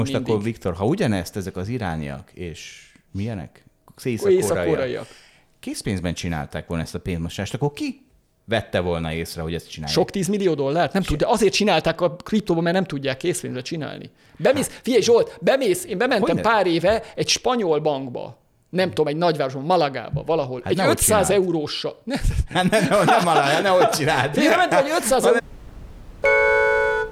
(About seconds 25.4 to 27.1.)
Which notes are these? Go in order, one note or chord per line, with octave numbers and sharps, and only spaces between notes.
A4 B4 C#5 C#7